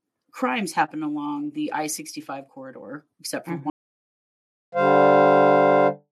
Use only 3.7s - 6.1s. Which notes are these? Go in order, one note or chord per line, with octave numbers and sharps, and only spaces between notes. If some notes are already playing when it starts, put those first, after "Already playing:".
D3 G3 C5 F5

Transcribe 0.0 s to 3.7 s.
crimes happened along the I sixty five corridor, except for mm-hmm.